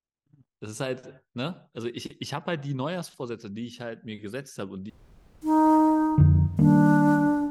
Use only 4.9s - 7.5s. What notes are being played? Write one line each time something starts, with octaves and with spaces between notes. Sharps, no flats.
D#4
F2 D3
D#3 G3 A#3 D4